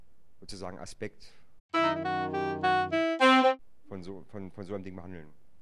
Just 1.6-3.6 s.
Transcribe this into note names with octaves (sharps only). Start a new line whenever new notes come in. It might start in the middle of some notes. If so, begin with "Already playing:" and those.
F#2 D#3 E4
D#4
E4
F#4
G4
F#4
E4
C4
C4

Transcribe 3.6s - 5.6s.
von so, von, von so einem Ding behandeln.